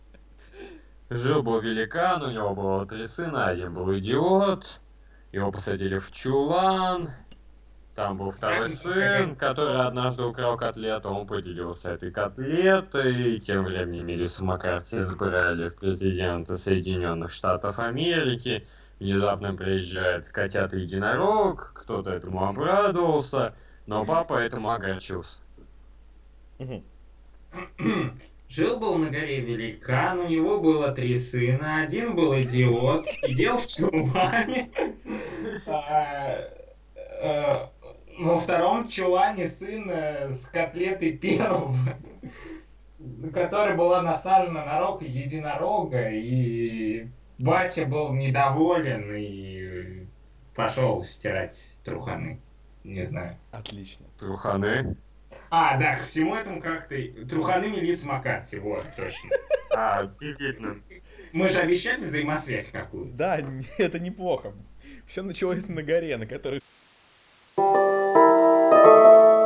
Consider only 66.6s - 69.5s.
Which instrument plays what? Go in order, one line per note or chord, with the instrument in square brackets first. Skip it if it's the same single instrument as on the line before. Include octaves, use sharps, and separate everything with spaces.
[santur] G3
D5
E4 A#4
D5 D#5
A3 E5 C#6
E5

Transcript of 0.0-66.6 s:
Жил был великан, у него было три сына, один был идиот, его посадили в чулан, там был второй сын, который однажды украл котлету, он поделился этой котлетой, и тем временем Мелиссу Маккарти избрали в президенты Соединенных Штатов Америки, внезапно приезжает котята-единорог, кто-то этому обрадовался, но папа этому огорчился. Жил-был на горе великан, у него было три сына, один был идиот, сидел в чулане. А, э, Во втором чулане сын э, с котлетой первого, которая была насажена на рог единорога, и батя был недоволен и пошел стирать труханы. Не знаю. Отлично. Труханы. А, да, к всему этому как-то... Труханы Мелисса Маккарти, вот, точно. А, видно. Мы же обещали взаимосвязь какую-то. Да, это неплохо. Все началось на горе, на которой